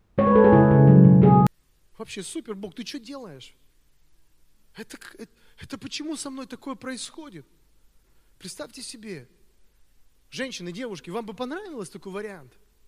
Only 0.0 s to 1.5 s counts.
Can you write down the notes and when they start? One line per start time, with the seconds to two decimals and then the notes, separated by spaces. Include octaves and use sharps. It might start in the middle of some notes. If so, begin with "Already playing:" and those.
0.18 G#3 C#5
0.27 B4
0.35 G#3 A4
0.44 G#4
0.52 C#3 E4
0.71 C#3
0.87 F#3
1.04 B2
1.22 B2 G#4